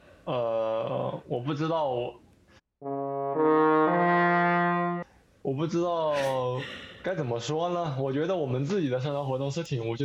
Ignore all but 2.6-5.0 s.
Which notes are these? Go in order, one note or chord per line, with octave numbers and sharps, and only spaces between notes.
C#3
D#3
F3